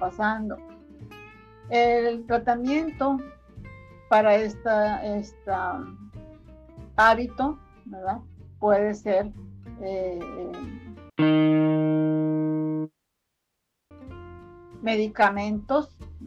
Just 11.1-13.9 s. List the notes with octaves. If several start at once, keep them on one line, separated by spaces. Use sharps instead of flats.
D#3 D#4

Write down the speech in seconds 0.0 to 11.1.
pasando. El tratamiento para esta, esta hábito, ¿verdad? Puede ser eh,